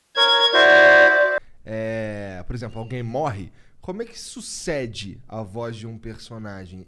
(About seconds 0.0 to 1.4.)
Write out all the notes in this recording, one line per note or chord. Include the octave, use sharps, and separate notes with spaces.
A#4 C#5 G#6
E4 F#4 C5 D5